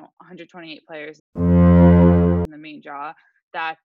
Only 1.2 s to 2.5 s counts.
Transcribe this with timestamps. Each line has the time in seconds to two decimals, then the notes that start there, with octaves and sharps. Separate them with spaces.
1.38 F2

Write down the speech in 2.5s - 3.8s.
in the main draw that